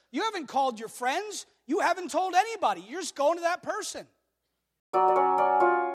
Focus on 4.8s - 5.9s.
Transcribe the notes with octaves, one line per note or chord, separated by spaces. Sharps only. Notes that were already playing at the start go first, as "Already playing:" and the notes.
F#3 D5
D5
C#4 C#5
C#4 D5
F4 C#5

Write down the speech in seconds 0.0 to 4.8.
You haven't called your friends. You haven't told anybody. You're just going to that person.